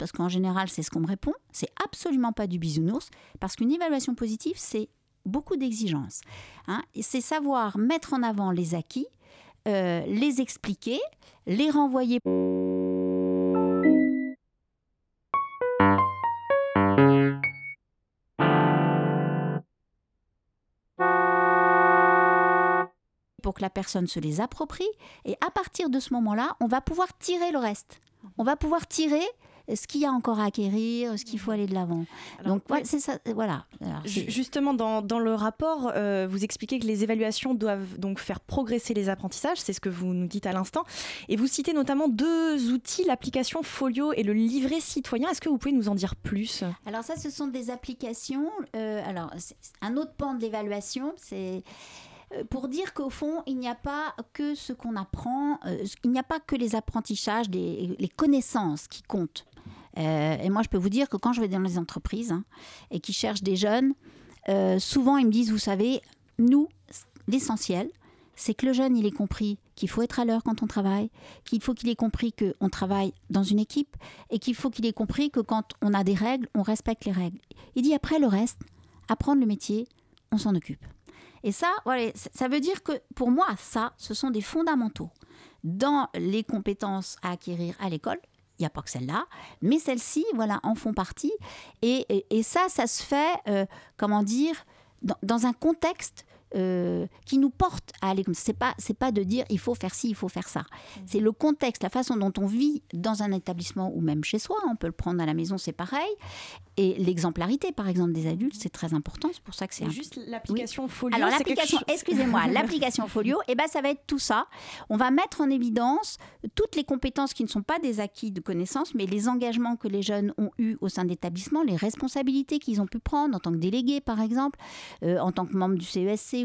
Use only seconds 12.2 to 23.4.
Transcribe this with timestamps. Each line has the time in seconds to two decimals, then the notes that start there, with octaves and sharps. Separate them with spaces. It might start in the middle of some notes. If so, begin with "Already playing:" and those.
12.26 F#2
13.55 A5 E6
13.83 C4 D#4 B6
15.34 C#6
15.61 B4
15.80 G2
15.98 C6
16.24 A#5
16.50 C#5
16.75 G2
16.98 C#3
17.44 C#7
18.40 D3 E3 F3 G3 A3 B3
20.99 F3 F#4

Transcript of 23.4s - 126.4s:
pour que la personne se les approprie. Et à partir de ce moment-là, on va pouvoir tirer le reste. On va pouvoir tirer ce qu'il y a encore à acquérir, ce qu'il faut aller de l'avant? Donc, ouais. c'est ça. Voilà. Alors, Justement, dans, dans le rapport, euh, vous expliquez que les évaluations doivent donc faire progresser les apprentissages, c'est ce que vous nous dites à l'instant. Et vous citez notamment deux outils, l'application Folio et le livret citoyen. Est-ce que vous pouvez nous en dire plus? Alors ça, ce sont des applications. euh, alors, un autre pan de l'évaluation, c'est euh, pour dire qu'au fond, il n'y a pas que ce qu'on apprend, euh, il n'y a pas que les apprentissages, les, les connaissances qui comptent. Euh, et moi, je peux vous dire que quand je vais dans les entreprises hein, et qui cherchent des jeunes, euh, souvent ils me disent, vous savez, nous, l'essentiel, c'est que le jeune, il ait compris qu'il faut être à l'heure quand on travaille, qu'il faut qu'il ait compris qu'on travaille dans une équipe et qu'il faut qu'il ait compris que quand on a des règles, on respecte les règles. Il dit après le reste, apprendre le métier, on s'en occupe. Et ça, voilà, ça veut dire que pour moi, ça, ce sont des fondamentaux dans les compétences à acquérir à l'école. Il n'y a pas que celle-là, mais celles-ci, voilà, en font partie. Et, et- et ça, ça se fait, euh, comment dire, dans, dans un contexte euh, qui nous porte à aller comme ça. C'est pas, c'est pas de dire il faut faire ci, il faut faire ça. C'est le contexte, la façon dont on vit dans un établissement ou même chez soi. On peut le prendre à la maison, c'est pareil. Et l'exemplarité, par exemple, des adultes, c'est très important. C'est pour ça que c'est juste l'application Folio. alors l'application, chose- excusez-moi, l'application Folio, et ben ça va être tout ça. On va mettre en évidence toutes les compétences qui ne sont pas des acquis de connaissances, mais les engagements que les jeunes ont eus au sein de l'établissement, les responsabilités qu'ils ont pu prendre en tant que délégués, par exemple, euh, en tant que membre du CESC